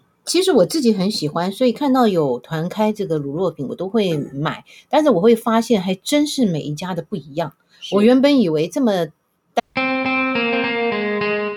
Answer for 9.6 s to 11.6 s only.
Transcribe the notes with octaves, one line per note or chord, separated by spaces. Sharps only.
C4
C4
A#3
C4
A#3
G#3
G#3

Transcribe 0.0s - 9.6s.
其实我自己很喜欢，所以看到有团开这个乳酪饼，我都会买。但是我会发现，还真是每一家的不一样。我原本以为这么